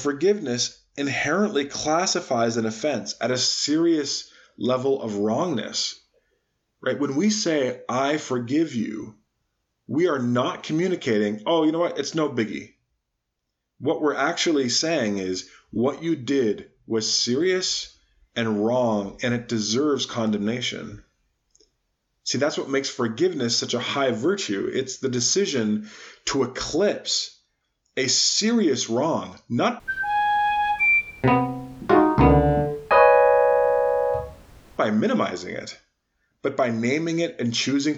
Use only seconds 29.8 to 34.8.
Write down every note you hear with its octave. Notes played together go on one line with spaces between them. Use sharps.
G6
G#5
D7
C3 B3
G#3 D#4 F4 F#4
C#2 D3 D#3 B3
B4 C#5 D#5 G#5